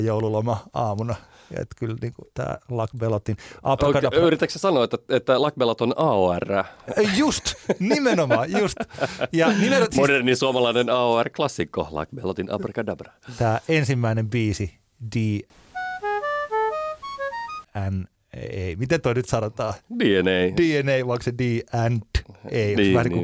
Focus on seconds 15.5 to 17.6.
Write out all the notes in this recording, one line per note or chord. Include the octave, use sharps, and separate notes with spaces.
F#5
G#4
D5
A4
D#5
C#6
C#5
A#5
D#6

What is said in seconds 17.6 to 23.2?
DNA, miten toi nyt sanotaan? DNA. DNA, vaikka se D and A, Niin, vähän niin kuin niin.